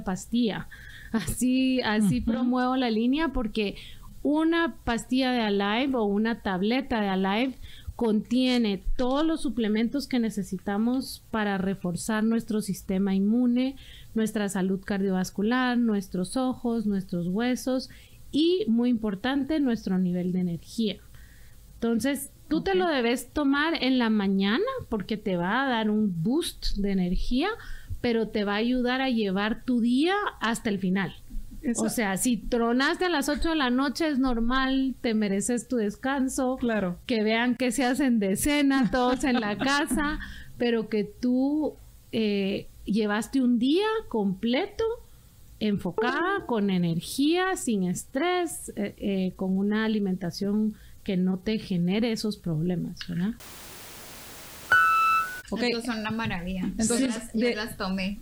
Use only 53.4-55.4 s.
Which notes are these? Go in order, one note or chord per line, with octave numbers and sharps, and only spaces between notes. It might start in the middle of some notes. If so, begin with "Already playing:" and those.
E6 F#6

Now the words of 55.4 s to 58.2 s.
Okay. Estos son una maravilla. Entonces, yo las, tomé.